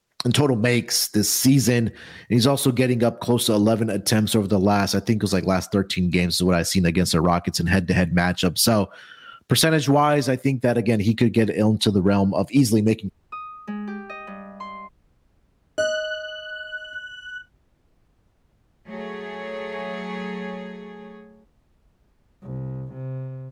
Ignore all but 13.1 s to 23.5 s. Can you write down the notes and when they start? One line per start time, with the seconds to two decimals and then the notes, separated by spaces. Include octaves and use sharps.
13.32 D#6
13.67 G#3
13.87 G4
14.09 D#5
14.27 G2
14.60 C6
15.78 D#5 F#6
18.87 F#3 A3 G#4 C#5
22.43 C2
22.94 C3